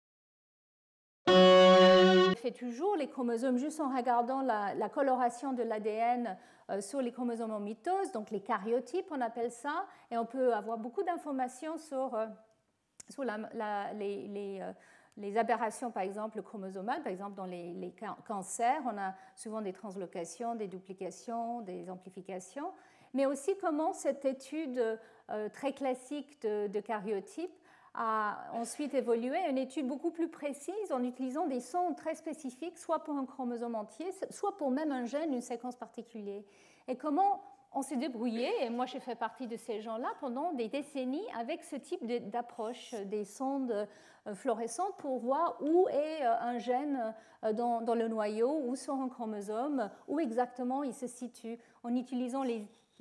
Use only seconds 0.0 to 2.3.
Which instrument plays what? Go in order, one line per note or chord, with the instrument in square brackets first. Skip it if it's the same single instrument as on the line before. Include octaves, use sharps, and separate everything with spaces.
[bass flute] F#3 [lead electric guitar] F#4 [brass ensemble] C#5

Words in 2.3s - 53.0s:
fait toujours, les chromosomes juste en regardant la, coloration de l'ADN euh, sur les chromosomes en mitose, donc les karyotypes, on appelle ça, et on peut avoir beaucoup d'informations sur, les, euh, les aberrations, par exemple, chromosomales, par exemple dans les, cancers, on a souvent des translocations, des duplications, des amplifications, mais aussi comment cette étude euh, très classique de, de a ensuite évolué. À une étude beaucoup plus précise en utilisant des sondes très spécifiques, soit pour un chromosome entier, soit pour même un gène, une séquence particulière. Et comment on s'est débrouillé, et moi j'ai fait partie de ces gens-là pendant des décennies avec ce type d'approche, des sondes euh, fluorescentes pour voir où est euh, un gène euh, dans, le noyau, où sont un chromosome, où exactement il se situe, en utilisant les,